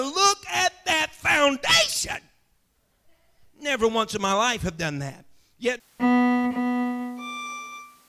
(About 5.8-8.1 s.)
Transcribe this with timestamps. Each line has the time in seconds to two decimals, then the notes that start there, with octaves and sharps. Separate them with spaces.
6.00 B3
6.53 B3
7.18 D6